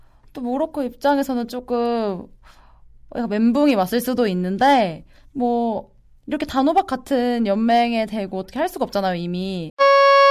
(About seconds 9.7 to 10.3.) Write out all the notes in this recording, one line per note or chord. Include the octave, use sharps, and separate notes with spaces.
C#5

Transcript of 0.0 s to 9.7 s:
또 모로코 입장에서는 조금 멘붕이 왔을 수도 있는데 뭐 이렇게 단호박 같은 연맹에 대고 어떻게 할 수가 없잖아요 이미.